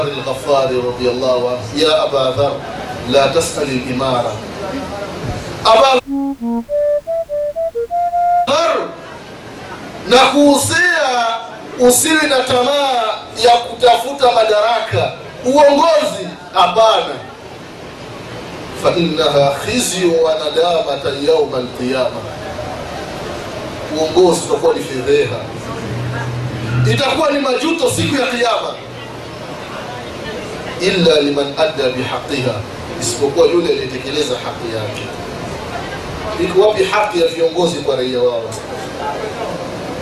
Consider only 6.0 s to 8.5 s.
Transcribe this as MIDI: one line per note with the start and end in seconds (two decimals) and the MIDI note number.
6.07 6.32 61
6.40 6.58 58
6.70 6.97 74
7.07 7.22 76
7.30 7.50 74
7.55 7.68 76
7.75 7.84 70
7.90 8.11 77
8.12 8.42 77